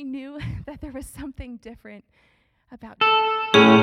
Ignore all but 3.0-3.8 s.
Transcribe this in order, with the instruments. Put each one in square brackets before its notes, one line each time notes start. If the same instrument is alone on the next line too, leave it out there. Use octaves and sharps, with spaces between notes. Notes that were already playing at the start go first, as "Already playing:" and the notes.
[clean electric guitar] A4
[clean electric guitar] A2 C#4 [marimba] G#4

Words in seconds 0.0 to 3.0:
knew that there was something different about